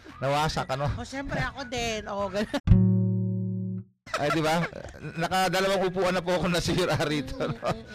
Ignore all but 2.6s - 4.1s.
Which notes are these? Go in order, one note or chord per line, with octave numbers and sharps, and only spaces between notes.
A2 F#3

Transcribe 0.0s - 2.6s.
nawasak ano. O, syempre ako din. O, ganun.